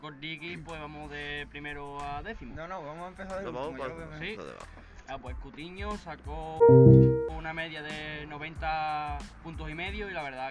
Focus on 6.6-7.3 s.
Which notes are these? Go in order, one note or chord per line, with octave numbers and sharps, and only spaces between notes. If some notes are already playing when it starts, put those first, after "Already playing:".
Already playing: A#4
C3
C2